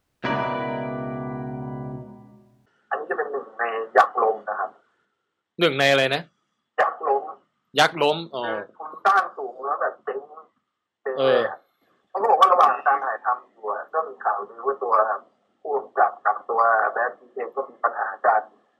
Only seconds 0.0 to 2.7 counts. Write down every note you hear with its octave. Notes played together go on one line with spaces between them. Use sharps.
C#2 B2 E4 A#4 B4 D5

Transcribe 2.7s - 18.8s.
อันนี้จะเป็นหนึ่งในยักษ์ลมนะครับหนึ่งในอะไรนะยักษ์ลมยักษ์ล้มอ๋อคือทุนสร้างสูงแล้วแบบเจ๋งเจ๋งเอเลอยอะเขาก็บอกว่าระหว่างการถ่ายทำอยู่อะก็มีข่าวดีว่าตัวผู้กำกับกับตัวแบทพีเองก็มีปัญหากัน